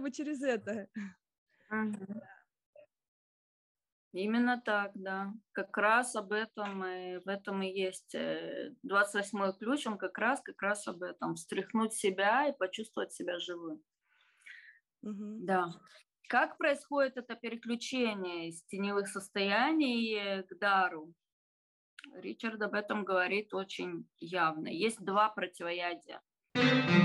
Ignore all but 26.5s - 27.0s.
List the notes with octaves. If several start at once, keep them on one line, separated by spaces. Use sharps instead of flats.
B3
D3 C4
F3 G3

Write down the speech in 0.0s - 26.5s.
бы через это. Именно так, да. Как раз об этом и в этом и есть 28-й э, ключ, он как раз, как раз об этом. Встряхнуть себя и почувствовать себя живым. Угу. Да. Как происходит это переключение из теневых состояний к дару? Ричард об этом говорит очень явно. Есть два противоядия.